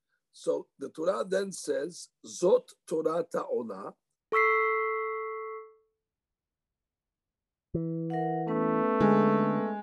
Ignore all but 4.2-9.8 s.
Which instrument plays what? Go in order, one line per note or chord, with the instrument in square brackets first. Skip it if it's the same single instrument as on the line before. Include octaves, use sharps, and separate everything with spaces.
[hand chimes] A4 C#6 E6 B6 C7
[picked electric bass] E3
[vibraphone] A#4 E5 F#5
[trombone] A3 [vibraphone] B3 C#4 B4
[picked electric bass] D3 [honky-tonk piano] G#3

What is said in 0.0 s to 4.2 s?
So the Torah then says, Zot Torah Ta'olah.